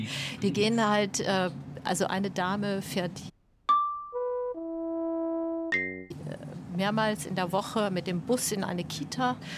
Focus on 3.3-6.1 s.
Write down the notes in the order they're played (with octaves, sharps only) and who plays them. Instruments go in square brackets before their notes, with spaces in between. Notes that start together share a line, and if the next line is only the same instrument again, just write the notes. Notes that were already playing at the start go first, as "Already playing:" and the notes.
[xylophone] D6
[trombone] B4
E4
[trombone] F#2 [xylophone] A#6 C7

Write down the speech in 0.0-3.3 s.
Die gehen halt, äh, also eine Dame fährt